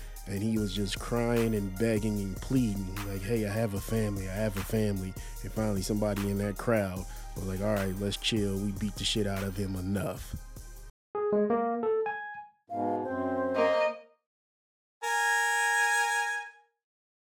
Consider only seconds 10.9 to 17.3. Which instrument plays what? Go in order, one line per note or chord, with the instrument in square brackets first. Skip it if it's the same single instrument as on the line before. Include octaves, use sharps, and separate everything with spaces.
[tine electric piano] G#4
G#3
A#3
A4
G#5
[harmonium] G#2 B2 [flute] F5
[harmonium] F#2 C4 [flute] C5
[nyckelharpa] A#3 A#4 [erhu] D#5
[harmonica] A#4 G#5